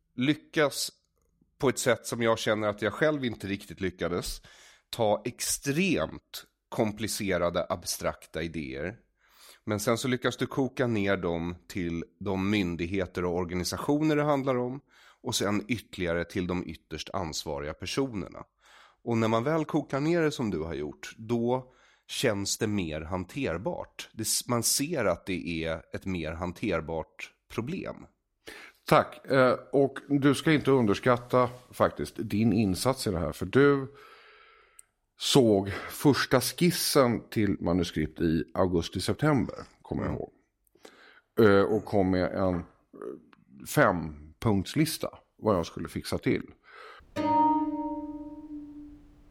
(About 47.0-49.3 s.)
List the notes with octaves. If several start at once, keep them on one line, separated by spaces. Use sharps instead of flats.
D4 D#4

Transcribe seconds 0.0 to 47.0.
lyckas på ett sätt som jag känner att jag själv inte riktigt lyckades ta extremt komplicerade abstrakta idéer. Men sen så lyckas du koka ner dem till de myndigheter och organisationer det handlar om och sen ytterligare till de ytterst ansvariga personerna. Och när man väl kokar ner det som du har gjort, då känns det mer hanterbart. Det, man ser att det är ett mer hanterbart problem. Tack. Eh, och du ska inte underskatta faktiskt din insats i det här. För du såg första skissen till manuskript i augusti-september. Kommer jag ihåg. Eh, och kom med en eh, fempunktslista. Vad jag skulle fixa till.